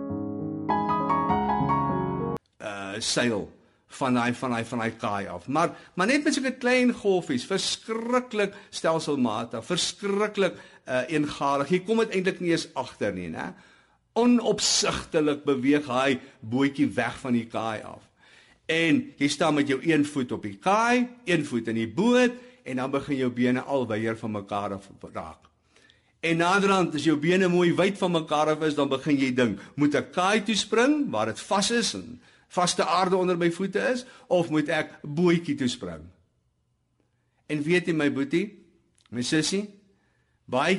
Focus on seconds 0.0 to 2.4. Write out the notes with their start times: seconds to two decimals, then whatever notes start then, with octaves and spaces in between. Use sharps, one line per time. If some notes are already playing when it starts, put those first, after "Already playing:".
Already playing: G#3 C#4
0.10 G#2
0.39 D#3
0.69 G#3 G#5 B5
0.89 B5 D#6
1.00 C#4
1.09 A#5 C#6
1.29 C#2 F#5 A#5
1.49 G#5 B5
1.60 C#3
1.69 A#5 C#6
1.89 F#3
2.20 A#3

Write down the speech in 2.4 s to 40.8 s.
uh seil van daai van daai van daai kaai af. Maar maar net met so 'n klein golfies, verskriklik stelselmatig, verskriklik uh eengarig. Jy kom dit eintlik nie eens agter nie, né? Onopsigtelik beweeg hy bootjie weg van die kaai af en jy staan met jou een voet op die kaai, een voet in die boot en dan begin jou bene alweer van mekaar af raak. En naderhand as jou bene mooi wyd van mekaar af is, dan begin jy dink, moet ek kaai toe spring waar dit vas is en vaste aarde onder my voete is of moet ek bootjie toe spring? En weet jy my boetie, my sussie, baie